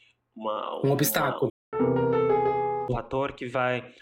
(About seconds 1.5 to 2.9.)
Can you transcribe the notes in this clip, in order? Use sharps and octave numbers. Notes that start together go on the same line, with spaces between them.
A4
E2 C3 E3 A#4
A#4
A4
G#4
G#4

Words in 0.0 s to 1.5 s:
Uma, um obstáculo.